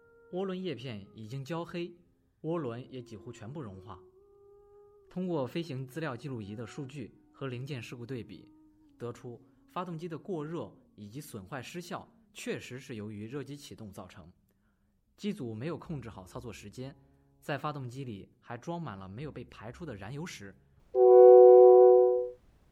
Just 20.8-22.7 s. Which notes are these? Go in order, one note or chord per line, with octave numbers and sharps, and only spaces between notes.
F#4 B4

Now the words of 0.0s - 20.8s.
涡轮叶片已经焦黑，涡轮也几乎全部融化。通过飞行资料记录仪的数据和零件事故对比，得出发动机的过热以及损坏失效确实是由于热机启动造成。机组没有控制好操作时间。在发动机里还装满了没有被排出的燃油时，